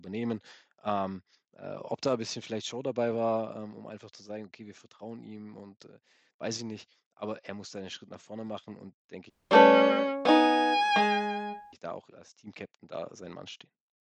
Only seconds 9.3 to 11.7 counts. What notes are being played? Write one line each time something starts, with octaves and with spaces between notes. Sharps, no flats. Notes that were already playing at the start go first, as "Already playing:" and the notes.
G3 A3 C#4 B4
B3 D#4 G#5
G#3